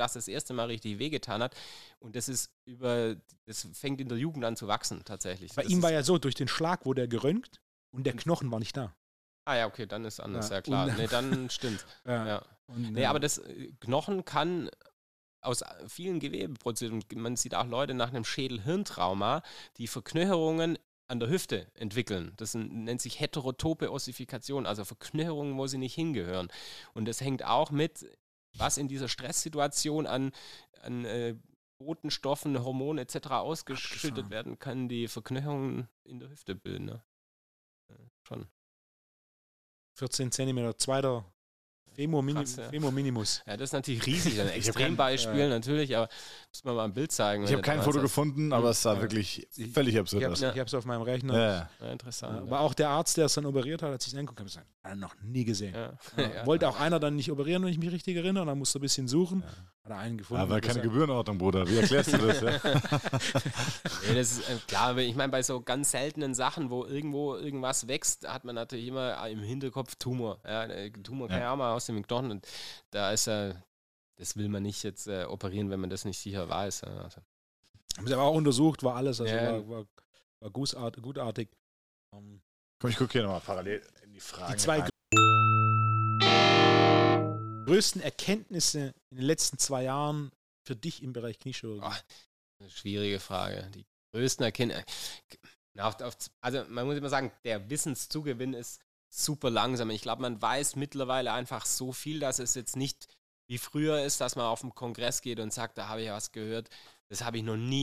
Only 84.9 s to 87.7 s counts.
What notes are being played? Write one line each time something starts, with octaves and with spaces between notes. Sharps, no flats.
A2 E6 E7
D#3 G3 F4 G4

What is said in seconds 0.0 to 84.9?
dass das erste Mal richtig wehgetan hat. Und das ist über, das fängt in der Jugend an zu wachsen, tatsächlich. Bei das ihm war ja so, durch den Schlag wurde er geröntgt und der Knochen war nicht da. Ah ja, okay, dann ist anders, ja, ja klar. Und, nee, dann stimmt. ja. ja. Und, nee, aber das äh, Knochen kann aus vielen Gewebeproduktionen, man sieht auch Leute nach einem Schädel-Hirntrauma, die Verknöcherungen an der Hüfte entwickeln. Das nennt sich heterotope Ossifikation, also Verknöcherungen, wo sie nicht hingehören. Und das hängt auch mit, was in dieser Stresssituation an, an äh, Botenstoffen, Hormonen etc. ausgeschüttet werden, kann die Verknöcherungen in der Hüfte bilden. Ne? Ja, schon. 14 cm zweiter Femo, Mini, Krass, ja. Femo Minimus. Ja, das ist natürlich riesig, ein Extrembeispiel ja. natürlich, aber muss man mal ein Bild zeigen. Ich habe kein Foto gefunden, aber es sah ja. wirklich völlig absurd aus. Ich habe es auf meinem Rechner. Ja. interessant. Aber auch der Arzt, der es dann operiert hat, hat sich angeguckt und gesagt, hat er noch nie gesehen. Wollte auch einer dann nicht operieren, wenn ich mich richtig erinnere, dann musste ein bisschen suchen. Hat er einen gefunden. Aber keine Gebührenordnung, Bruder. Wie erklärst du das? nee, das ist äh, klar, ich meine, bei so ganz seltenen Sachen, wo irgendwo irgendwas wächst, hat man natürlich immer im Hinterkopf Tumor. Ja, Tumor kann ja auch mal aus dem Knochen und da ist er, das will man nicht jetzt äh, operieren, wenn man das nicht sicher weiß. Also. Haben sie aber auch untersucht, war alles, also ja. war, war, war gutartig. gutartig. Um, Komm, ich gucke hier nochmal parallel in die Fragen. Die zwei rein.